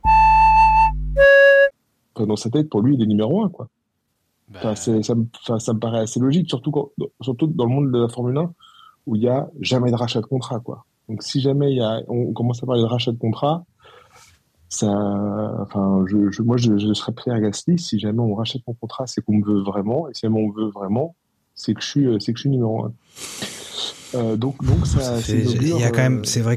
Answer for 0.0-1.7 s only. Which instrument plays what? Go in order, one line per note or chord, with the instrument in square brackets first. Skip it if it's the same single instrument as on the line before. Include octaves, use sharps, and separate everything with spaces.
[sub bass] G1 [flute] A5
[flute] C#5